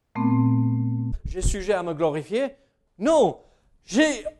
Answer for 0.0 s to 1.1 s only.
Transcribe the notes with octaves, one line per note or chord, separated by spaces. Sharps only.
A#2 A3 B3 C4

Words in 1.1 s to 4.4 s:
j'ai sujet à me glorifier. Non, j'ai